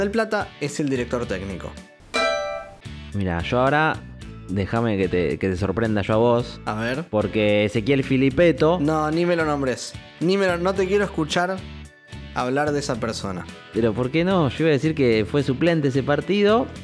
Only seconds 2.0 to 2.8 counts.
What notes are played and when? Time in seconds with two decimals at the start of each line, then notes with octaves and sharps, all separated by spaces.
2.14 D5 E5 G5